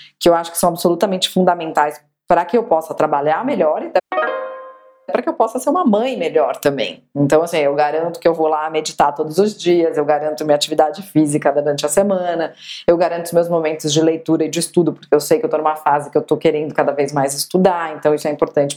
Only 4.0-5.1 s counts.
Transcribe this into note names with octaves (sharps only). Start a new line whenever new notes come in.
F#4
D#5
A#3
C5